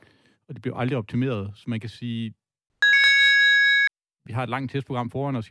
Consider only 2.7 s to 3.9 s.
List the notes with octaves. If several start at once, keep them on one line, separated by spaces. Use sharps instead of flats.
G#6
C#7
G#6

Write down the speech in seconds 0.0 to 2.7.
og det bliver aldrig optimeret. Så man kan sige,